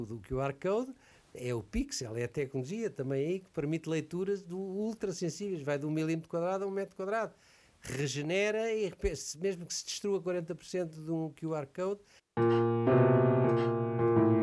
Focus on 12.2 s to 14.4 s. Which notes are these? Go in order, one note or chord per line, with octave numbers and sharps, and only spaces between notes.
A#2
C3
B2
A#2
A#2
A2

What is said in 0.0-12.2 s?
O, QR Code é o pixel, é a tecnologia também aí que permite leituras do ultra sensíveis, vai de um milímetro quadrado a um metro quadrado. Regenera e mesmo que se destrua 40% de um QR Code,